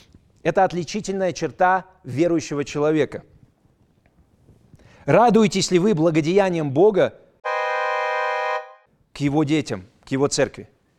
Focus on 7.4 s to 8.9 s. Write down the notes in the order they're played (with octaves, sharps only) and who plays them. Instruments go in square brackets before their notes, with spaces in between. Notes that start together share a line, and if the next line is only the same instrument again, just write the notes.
[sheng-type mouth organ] B4 C5 D#5 G5 G#5 C6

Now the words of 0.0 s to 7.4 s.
Это отличительная черта верующего человека. Радуетесь ли вы благодеянием Бога